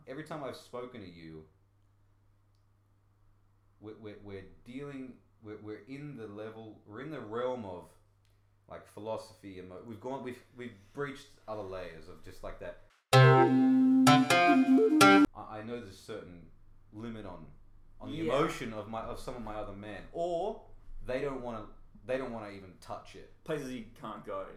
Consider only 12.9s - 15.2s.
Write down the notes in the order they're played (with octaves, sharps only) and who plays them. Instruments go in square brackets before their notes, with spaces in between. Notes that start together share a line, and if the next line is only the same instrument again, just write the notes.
[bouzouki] C3 [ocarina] C5
[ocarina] A#4
F4
C4
[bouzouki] D3
F3
[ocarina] D4
C4
C4
A4
D#4
[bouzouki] G3 [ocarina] D4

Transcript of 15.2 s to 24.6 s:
I, I know there's a certain limit on on the Yeah. emotion of my of some of my other men, or they don't want to they don't want to even touch it. Places you can't go.